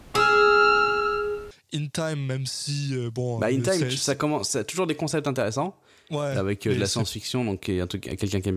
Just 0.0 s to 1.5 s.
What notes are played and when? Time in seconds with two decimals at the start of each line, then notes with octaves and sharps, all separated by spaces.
0.15 G#4 E6 F6